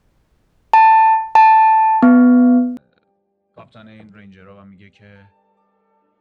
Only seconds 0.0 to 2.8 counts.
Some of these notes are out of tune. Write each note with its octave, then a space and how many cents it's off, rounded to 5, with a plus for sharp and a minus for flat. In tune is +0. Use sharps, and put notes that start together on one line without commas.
A5 +10
A5 +0
B3 +5